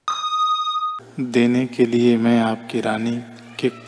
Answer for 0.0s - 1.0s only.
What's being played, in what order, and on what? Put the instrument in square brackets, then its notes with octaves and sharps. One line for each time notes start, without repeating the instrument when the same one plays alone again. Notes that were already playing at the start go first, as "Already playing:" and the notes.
[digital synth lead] D#6